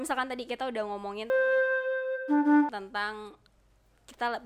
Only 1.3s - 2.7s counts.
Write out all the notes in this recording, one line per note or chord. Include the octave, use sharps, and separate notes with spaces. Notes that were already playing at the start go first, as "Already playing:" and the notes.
Already playing: C5
D4
D4